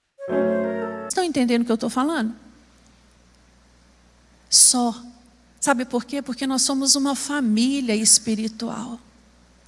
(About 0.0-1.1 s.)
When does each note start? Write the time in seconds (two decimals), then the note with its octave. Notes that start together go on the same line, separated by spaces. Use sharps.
0.19 C#5
0.28 F#3 A3 C#4 C5
0.45 C5
0.64 A#4
0.82 A4